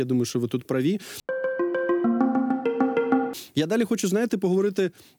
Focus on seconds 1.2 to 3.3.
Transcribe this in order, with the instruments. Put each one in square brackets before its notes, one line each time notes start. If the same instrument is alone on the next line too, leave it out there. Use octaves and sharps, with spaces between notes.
[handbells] C5
C5
F4
C5
F4
A#3
C4
C4
C4
A#4
C4
A#4
C4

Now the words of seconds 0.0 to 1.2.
Я думаю, що ви тут праві.